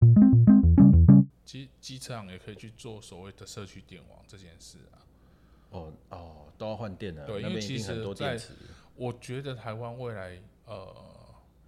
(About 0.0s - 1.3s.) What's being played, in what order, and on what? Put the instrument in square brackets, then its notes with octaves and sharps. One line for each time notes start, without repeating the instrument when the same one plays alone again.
[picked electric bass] A#2
G#3
C4
A#2
G#3 C4
E2
C#3 G3 C#4
E2
C#3 G3 C#4